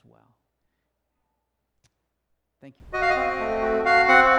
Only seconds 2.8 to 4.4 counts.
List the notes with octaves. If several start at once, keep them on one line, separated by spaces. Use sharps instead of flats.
F#4 D#5
F5
D#5
C4
A3
F#4
F#4 F5
C4 F#5